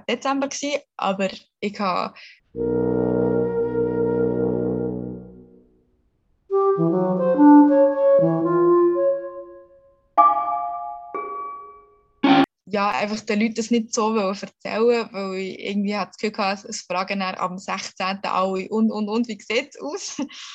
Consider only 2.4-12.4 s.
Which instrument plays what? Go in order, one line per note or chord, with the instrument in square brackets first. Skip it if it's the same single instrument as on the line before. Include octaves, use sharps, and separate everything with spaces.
[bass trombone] B1 [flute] A#4
[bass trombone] B1
[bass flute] G4
E3
F#3
C5
D4
C#5
C#5
E3
F4
C#5
[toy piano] F5 G#5 D6
G#4
[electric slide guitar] C#4 F4 G5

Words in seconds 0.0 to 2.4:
Dezember, aber ich habe